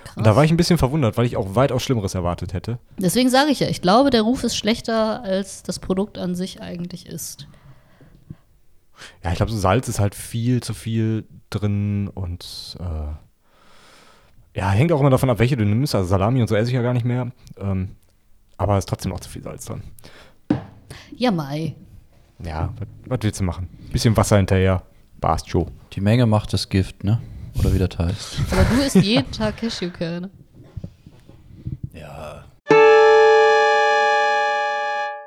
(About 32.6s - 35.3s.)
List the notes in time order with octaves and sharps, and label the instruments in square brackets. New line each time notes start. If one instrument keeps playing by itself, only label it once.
[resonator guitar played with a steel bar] A4 [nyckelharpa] D5 G#5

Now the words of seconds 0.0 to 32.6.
Und da war ich ein bisschen verwundert, weil ich auch weitaus Schlimmeres erwartet hätte. Deswegen sage ich ja, ich glaube, der Ruf ist schlechter, als das Produkt an sich eigentlich ist. Ja, ich glaube, so Salz ist halt viel zu viel drin und äh, ja, hängt auch immer davon ab, welche du nimmst. Also Salami und so esse ich ja gar nicht mehr. Ähm, aber es ist trotzdem noch zu viel Salz drin. Ja, Mai. Ja, was, willst du machen? Bisschen Wasser hinterher. Passt schon. Die Menge macht das Gift, ne? Oder wie das heißt. Aber du isst jeden Tag Cashewkerne. Ja,